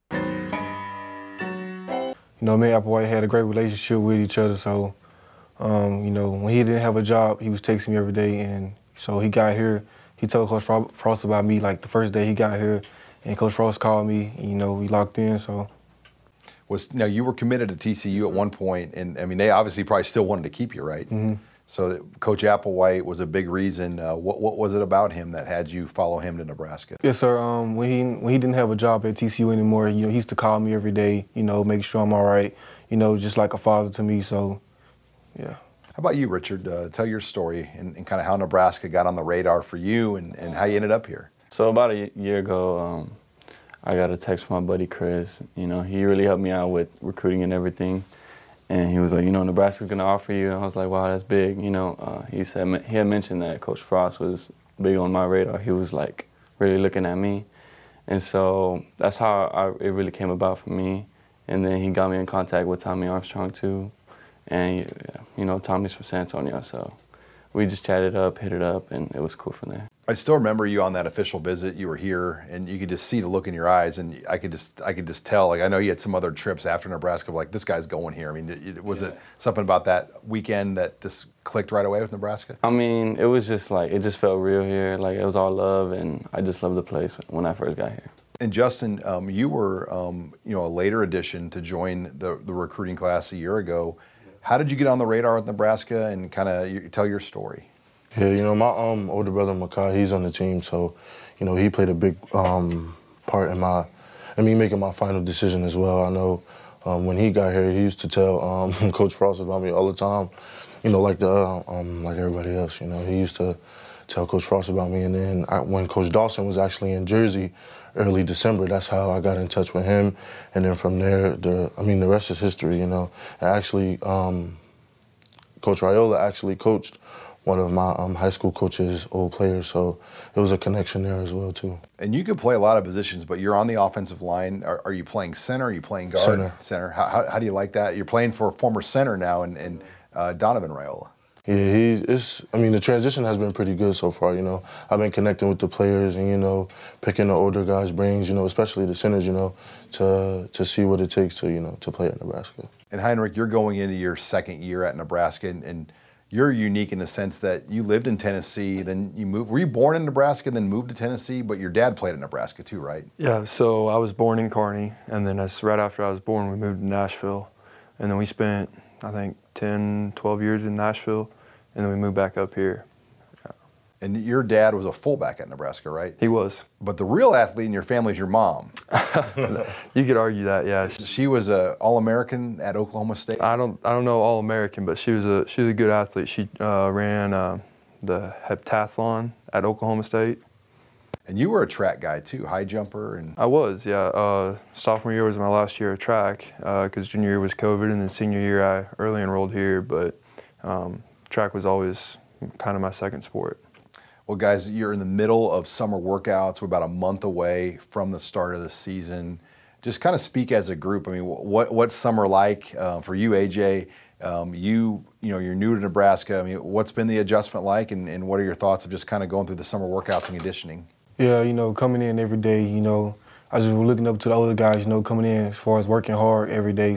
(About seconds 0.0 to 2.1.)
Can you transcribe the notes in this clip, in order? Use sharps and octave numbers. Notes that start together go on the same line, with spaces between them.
D#2 G#2 F#3 B3 C5 A6
G2 D#5 G#5 B5 C#7 D7
F#3 F#4 A6 E7
C4 E4 G4 C5 F#5